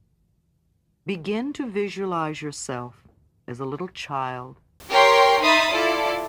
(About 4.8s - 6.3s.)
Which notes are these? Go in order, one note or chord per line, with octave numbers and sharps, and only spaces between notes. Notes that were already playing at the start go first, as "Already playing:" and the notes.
G4 A#4 C#5 G5 C6
D#4 E5 B5 C6 D#6 A6
E4 F4 A4 D5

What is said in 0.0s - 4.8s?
Begin to visualize yourself as a little child